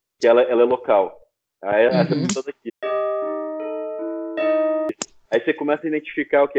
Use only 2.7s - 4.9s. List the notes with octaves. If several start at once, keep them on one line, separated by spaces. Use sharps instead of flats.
G4 D#5
D#4
A4
E4
D#4 D#5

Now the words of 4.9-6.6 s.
Aí você começa a identificar o que?